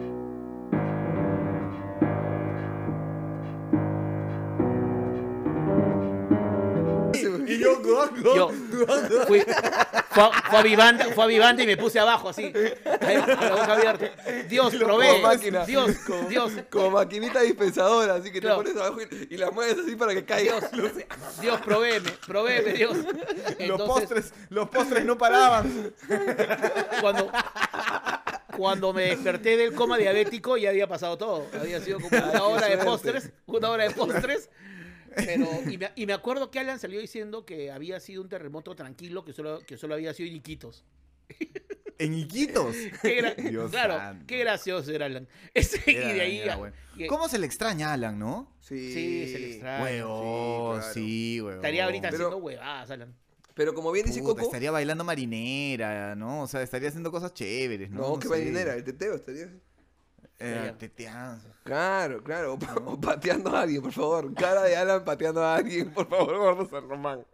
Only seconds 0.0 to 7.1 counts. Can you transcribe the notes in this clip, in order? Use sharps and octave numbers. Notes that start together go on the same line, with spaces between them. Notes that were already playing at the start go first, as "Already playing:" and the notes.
Already playing: B1 B2
G#1 G#2
E2
G2
G#1 G#2
G#1 G#2
G#1 G#2
B1 B2
D#2 D#3
D#2 D#3
G2 G3
G#2 G#3
G2 G3
G#2 G#3
G2 G3
G2 G3
E2 E3
G2 G3
G#3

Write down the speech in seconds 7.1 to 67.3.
se- Y yo, go, go, Yo go. fui, fue, a- fue a Vivanda, fue a Vivanda y me puse abajo así, con la boca abierta. Dios, Como provee. máquina. Dios, Dios, Como maquinita dispensadora, así que Claro. te pones abajo y, y la mueves así para que caiga. Dios, provéeme, provéeme, Dios. Los postres, los postres no paraban. cuando, cuando me desperté del coma diabético ya había pasado todo. Había sido como una hora de postres, una hora de postres. Pero, y, me, y me acuerdo que Alan salió diciendo que había sido un terremoto tranquilo, que solo, que solo había sido en Iquitos. En Iquitos. Qué Dios claro, santo. qué gracioso era Alan. Ese, Era- y de ahí. era bueno. y- ¿Cómo se le extraña a Alan, no? Sí, Sí, se le extraña. Claro. sí. Estaría ahorita Pero- haciendo huevadas, Alan. Pero como bien dice Puta, Coco, estaría bailando marinera, ¿no? O sea, estaría haciendo cosas chéveres, ¿no? no, qué sé. marinera, el teteo estaría. Eh, teteando. Claro, claro, o, pa- o pateando a alguien, por favor. Cara de Alan pateando a alguien, por favor, gordo San Román.